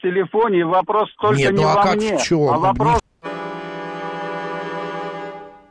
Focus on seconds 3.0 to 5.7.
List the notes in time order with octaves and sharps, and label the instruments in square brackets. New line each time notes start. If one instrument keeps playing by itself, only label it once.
[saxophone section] E3 F3 G3 D4 G#4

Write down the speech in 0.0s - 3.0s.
телефоне, вопрос только Нет, не ну, а во как мне, в чем? а Не вопрос